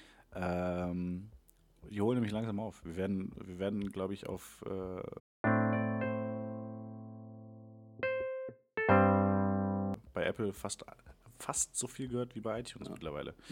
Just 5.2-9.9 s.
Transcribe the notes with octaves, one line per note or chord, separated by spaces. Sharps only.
A2 A3 C4 D4
D5
C5
C5
A4
G2 G3 C4 C5